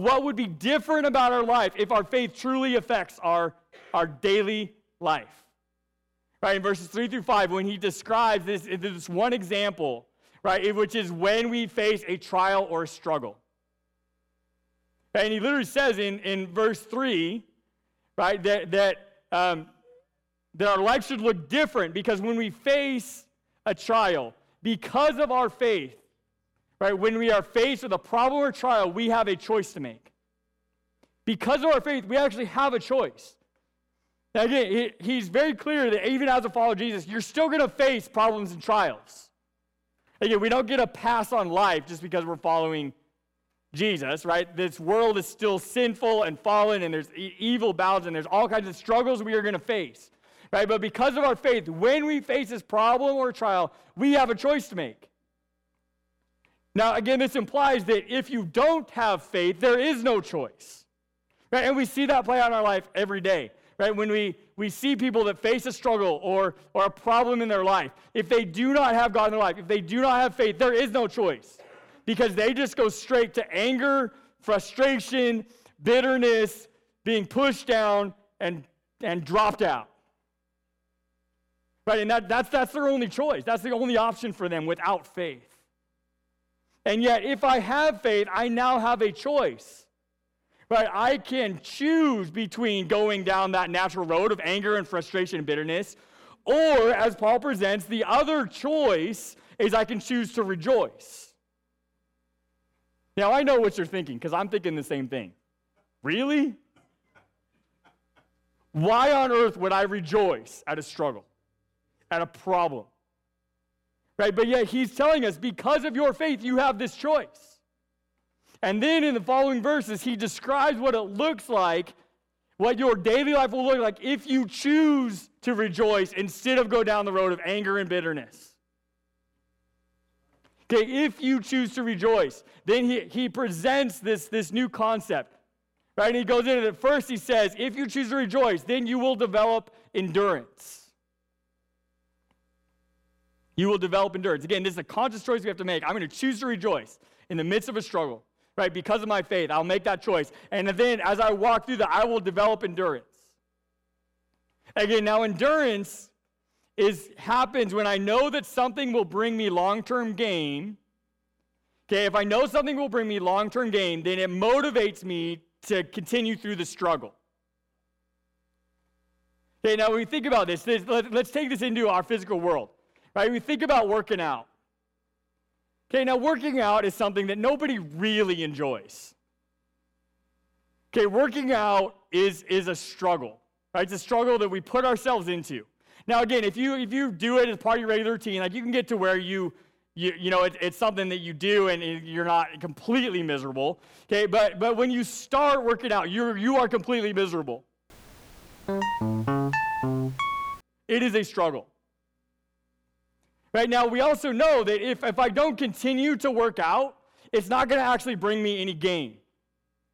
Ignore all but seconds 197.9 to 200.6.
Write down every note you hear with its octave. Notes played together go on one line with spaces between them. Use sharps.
G3
A#5
A2
C#3
A5
C3
C#6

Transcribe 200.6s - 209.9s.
It is a struggle. Right now, we also know that if, if I don't continue to work out, it's not going to actually bring me any gain.